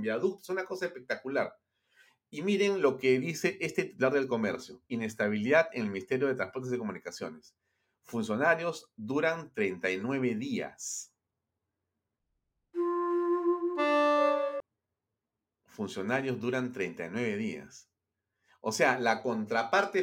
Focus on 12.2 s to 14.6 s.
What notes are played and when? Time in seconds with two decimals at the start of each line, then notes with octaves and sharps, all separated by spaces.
12.75 F4
13.78 D4
14.17 C#5